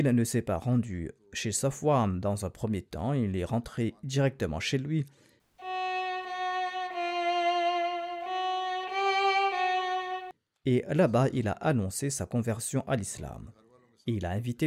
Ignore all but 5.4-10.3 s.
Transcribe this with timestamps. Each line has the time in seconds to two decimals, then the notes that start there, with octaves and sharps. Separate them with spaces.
5.62 F#4
6.27 F#4
6.94 F4
8.24 F#4
8.90 G4
9.55 F#4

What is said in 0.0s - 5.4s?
ne s'est pas rendu chez Safwan dans un premier temps, il est rentré directement chez lui